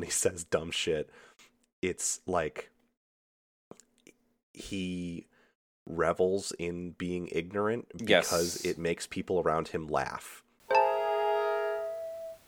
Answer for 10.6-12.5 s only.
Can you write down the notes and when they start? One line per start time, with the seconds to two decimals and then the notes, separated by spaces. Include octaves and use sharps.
10.71 G#4 A#4 C5 E5 A5 A#5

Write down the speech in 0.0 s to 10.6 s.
he says dumb shit it's like he revels in being ignorant because Yes. it makes people around him laugh.